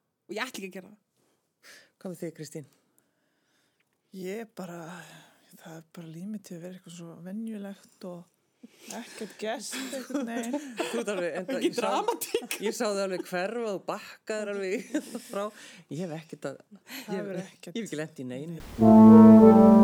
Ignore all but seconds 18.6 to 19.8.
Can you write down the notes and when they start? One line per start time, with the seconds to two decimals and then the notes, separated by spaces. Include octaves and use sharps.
18.80 A2 A3 F4
19.10 A#4
19.39 A2 G3 A4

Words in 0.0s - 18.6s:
Og ég ætl ekki að gera það. Hvað með þig Kristín? Ég bara það er bara límið til að vera eitthvað svo vennjulegt og ekkert gest ekki dramatík. ég sá það alveg hverfa og bakkaður alveg frá. Ég hef ekkert að ég hef ekki, ekki lendið í neinu.